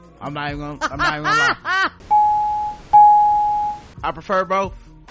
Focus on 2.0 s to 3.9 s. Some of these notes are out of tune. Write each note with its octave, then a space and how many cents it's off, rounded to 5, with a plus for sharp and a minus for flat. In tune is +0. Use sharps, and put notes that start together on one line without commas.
G#5 +20
G#5 +10